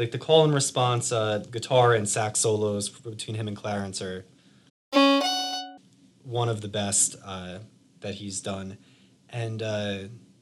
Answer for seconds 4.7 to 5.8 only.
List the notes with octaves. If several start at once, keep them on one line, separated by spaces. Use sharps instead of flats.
C#4
F#5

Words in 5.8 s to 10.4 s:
one of the best uh, that he's done. And uh,